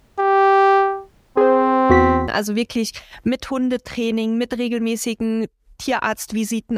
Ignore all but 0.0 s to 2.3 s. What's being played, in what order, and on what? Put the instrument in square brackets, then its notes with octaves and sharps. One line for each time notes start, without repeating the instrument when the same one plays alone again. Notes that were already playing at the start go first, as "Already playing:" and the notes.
[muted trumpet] G4
[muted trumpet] C4 [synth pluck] G#4 C5
[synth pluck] E2 F#4 B6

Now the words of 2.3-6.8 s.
also wirklich mit Hundetraining, mit regelmäßigen Tierarztvisiten